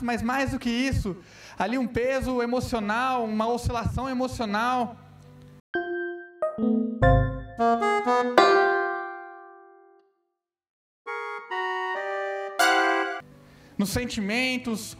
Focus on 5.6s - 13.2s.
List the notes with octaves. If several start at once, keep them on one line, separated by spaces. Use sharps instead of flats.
F4 G6
D#5
A3 B3
G#1 C3 C5 F5 A6
A#3
G#4
B3
F4 G4
G#4 A#4 C#6
F#4 A#5 B5
G4 D5 D#5
E4 G4 C5 F5 F#5 F#6